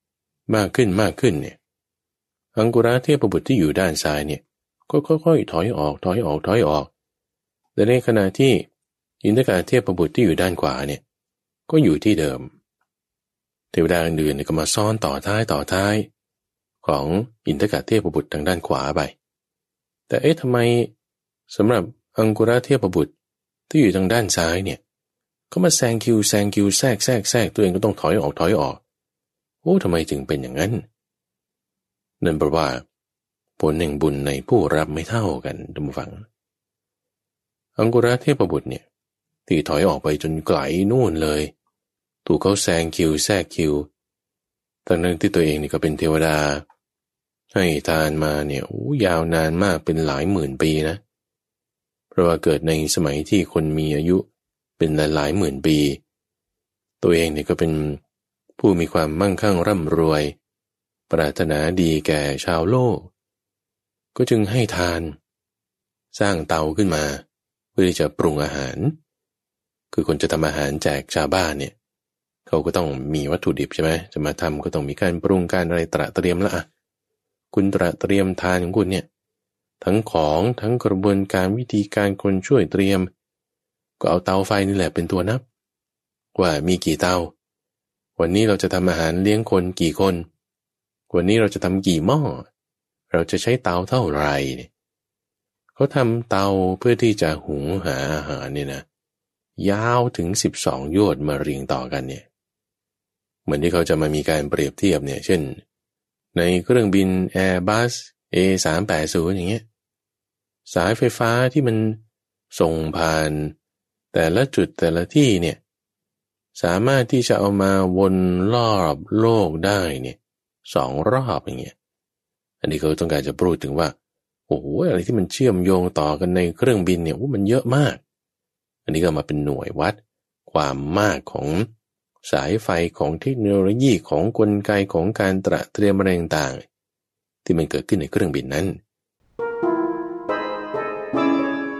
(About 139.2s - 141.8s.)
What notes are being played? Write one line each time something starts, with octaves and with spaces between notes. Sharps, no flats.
A#4
E4 F4
D#4 G#4 C5 D#5 B5 E6
G#4 A4 D#5
C#4 E4 G#4 D5 D6 E6
C#5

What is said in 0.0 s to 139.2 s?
มากขึ้นมากขึ้นเนี่ยอังกุระเทพบุตรที่อยู่ด้านซ้ายเนี่ยก็ค่อยๆถอยออกถอยออกถอยออกแต่ในขณะที่อินทกาเทพบุตรที่อยู่ด้านขวาเนี่ยก็อยู่ที่เดิมเทวดาอื่นๆก็มาซ้อนต่อท้ายต่อท้ายของอินทกาเทพบุตรทางด้านขวาไปแต่เอ๊ะทำไมสำหรับอังกุระเทพบุตรที่อยู่ทางด้านซ้ายเนี่ยเขามาแซงคิวแซงคิวแทรกแทรกแทรกตัวเองก็ต้องถอยออกถอยออกโอ้ทำไมจึงเป็นอย่างนั้นนั่นเพราะว่าผลแห่งบุญในผู้รับไม่เท่ากันดุมฟังอังกุระเทพบุตรเนี่ยที่ถอยออกไปจนไกลนู่นเลยถูกเขาแซงคิวแทรกคิวตั้งนั้นที่ตัวเองนี่ก็เป็นเทวดาให้ทานมาเนี่ยยาวนานมากเป็นหลายหมื่นปีนะเพราะว่าเกิดในสมัยที่คนมีอายุเป็นหลายหมื่นปีตัวเองเนี่ยก็เป็นผู้มีความมั่งคั่งร่ำรวยปรารถนาดีแก่ชาวโลกก็จึงให้ทานสร้างเตาขึ้นมาเพื่อที่จะปรุงอาหารคือคนจะทำอาหารแจกชาวบ้านเนี่ยเขาก็ต้องมีวัตถุดิบใช่ไหมจะมาทำก็ต้องมีการปรุงการอะไรตระเตรียมละอะคุณตระเตรียมทานของคุณเนี่ยทั้งของทั้งกระบวนการวิธีการคนช่วยเตรียมก็เอาเตาไฟนี่แหละเป็นตัวนับว่ามีกี่เตาวันนี้เราจะทำอาหารเลี้ยงคนกี่คนวันนี้เราจะทำกี่หม้อเราจะใช้เตาเท่าไหร่เขาทำเตาเพื่อที่จะหุงหาอาหารเนี่ยนะยาวถึงสิบสองโยชน์มาเรียงต่อกันเนี่ยเหมือนที่เขาจะมามีการเปรียบเทียบเนี่ย เช่น ในเครื่องบิน Airbus A380 อย่างเงี้ย สายไฟฟ้าที่มันส่งผ่านแต่ละจุดแต่ละที่เนี่ยสามารถที่จะเอามาวนรอบโลกได้เนี่ยสองรอบอย่างเงี้ยอันนี้เขาต้องการจะพูดถึงว่าโอ้โหอะไรที่มันเชื่อมโยงต่อกันในเครื่องบินเนี่ยมันเยอะมากอันนี้ก็มาเป็นหน่วยวัดความมากของสายไฟของเทคโนโลยีของกลไกของการตระเตรียมอะไรต่างๆที่มันเกิดขึ้นในเครื่องบินนั้น